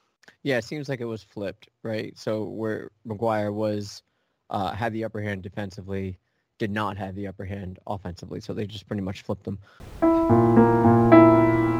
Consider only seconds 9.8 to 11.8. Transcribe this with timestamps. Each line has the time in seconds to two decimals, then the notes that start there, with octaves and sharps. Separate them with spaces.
10.02 E4
10.29 A#2
10.56 A#3
10.84 A#2
11.12 E4